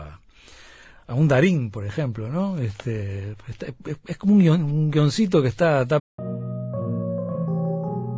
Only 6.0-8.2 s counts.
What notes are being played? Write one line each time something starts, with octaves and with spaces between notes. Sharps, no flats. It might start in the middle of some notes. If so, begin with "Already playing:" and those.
B2 F#3 A#3 D#5
A2 F3 A#3 C#5
C5
C3 E3 A3 C#5
G4
G4
B2 F#3 A3 G#4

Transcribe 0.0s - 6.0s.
a, a un Darín, por ejemplo, ¿no? Este, es, como un, guion, un guioncito que está, está